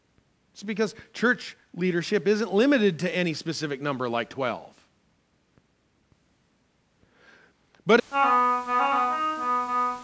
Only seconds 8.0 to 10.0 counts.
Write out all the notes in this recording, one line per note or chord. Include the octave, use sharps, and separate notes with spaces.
C#4
B3
B3
C#4
B3
D#4
B3
B3